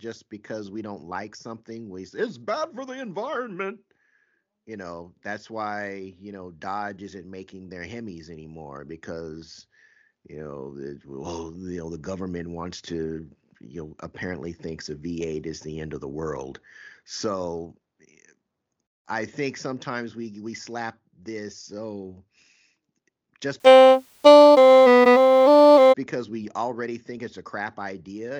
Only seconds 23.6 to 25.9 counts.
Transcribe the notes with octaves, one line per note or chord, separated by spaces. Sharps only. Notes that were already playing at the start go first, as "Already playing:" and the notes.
C4
D4
C4
B3
B3
C4
D4
C4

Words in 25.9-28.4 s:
because we already think it's a crap idea,